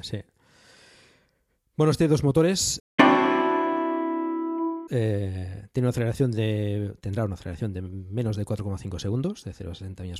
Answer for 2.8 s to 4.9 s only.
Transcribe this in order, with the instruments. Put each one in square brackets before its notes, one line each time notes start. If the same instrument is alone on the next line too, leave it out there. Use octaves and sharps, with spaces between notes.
[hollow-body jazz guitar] C4 D4 E4 F#4 C5 D5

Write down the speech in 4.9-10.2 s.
eh, tiene una aceleración de, tendrá una aceleración de menos de 4,5 segundos, de 0 a 60 millas